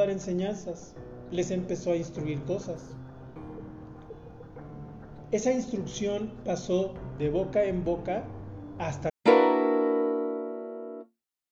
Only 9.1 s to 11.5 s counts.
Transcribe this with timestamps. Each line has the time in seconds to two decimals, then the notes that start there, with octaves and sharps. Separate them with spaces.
9.25 A#3 D4 E4 F#4 A#4 B4